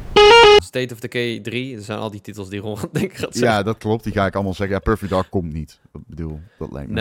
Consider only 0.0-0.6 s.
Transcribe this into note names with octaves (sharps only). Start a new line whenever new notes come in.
G#4
A#4
G#4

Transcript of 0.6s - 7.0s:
State of Decay 3. Dat zijn al die titels die Ron denk ik gaat Ja, dat klopt. Die ga ik allemaal zeggen. Ja, Perfect Dark komt niet. Ik bedoel, dat lijkt me.